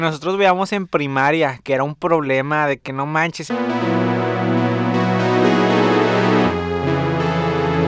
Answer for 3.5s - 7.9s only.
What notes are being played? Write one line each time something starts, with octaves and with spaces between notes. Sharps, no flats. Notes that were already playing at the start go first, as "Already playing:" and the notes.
Already playing: A#2 B3
E4
F#3
A#2
F#3
A#2 F#4
D#4
F#3
G#4
A#2 A4
F#3 G#4
G4
G#4
F2
C#3 E3
F2 A4
C#3 E3